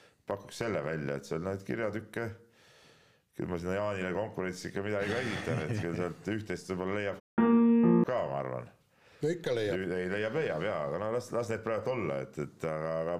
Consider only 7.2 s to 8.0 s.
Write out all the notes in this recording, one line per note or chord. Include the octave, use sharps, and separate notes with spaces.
A#3
F3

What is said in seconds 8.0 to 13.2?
ka, ma arvan. no ikka leiab. ei, leiab, leiab jaa, aga no las, las need praegu olla, et, et aga, aga